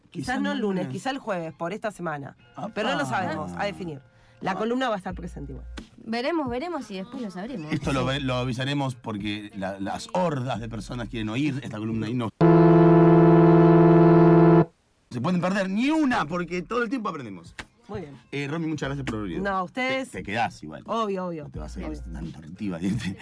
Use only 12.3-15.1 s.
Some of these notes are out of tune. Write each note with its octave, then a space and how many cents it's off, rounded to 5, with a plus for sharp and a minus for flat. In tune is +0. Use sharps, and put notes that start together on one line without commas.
E3 +0 F4 +0 A4 -20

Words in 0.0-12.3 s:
Quizás no el lunes, quizás el jueves, por esta semana. Apa. Pero no lo sabemos, a definir. La columna va a estar presente igual. Veremos, veremos y después lo sabremos. Esto lo, avisaremos porque la- las hordas de personas quieren oír esta columna y no